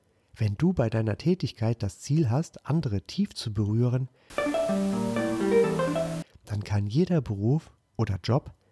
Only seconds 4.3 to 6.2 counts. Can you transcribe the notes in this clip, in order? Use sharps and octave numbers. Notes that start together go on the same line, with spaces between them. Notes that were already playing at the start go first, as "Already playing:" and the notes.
D5
D4
E5
G3
A#2
A2 D5
G3
A#4
E2 A4
C5
D4
E5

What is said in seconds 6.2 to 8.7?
dann kann jeder Beruf oder Job